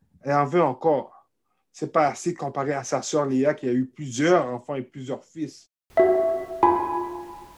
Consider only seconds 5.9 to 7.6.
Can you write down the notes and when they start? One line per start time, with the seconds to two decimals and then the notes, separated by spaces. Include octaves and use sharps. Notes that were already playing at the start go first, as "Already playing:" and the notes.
5.97 F#4 E5
6.63 F4 G#5 B5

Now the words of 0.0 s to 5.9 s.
Elle en veut encore. C'est pas assez comparé à sa sœur Léa qui a eu plusieurs enfants et plusieurs fils.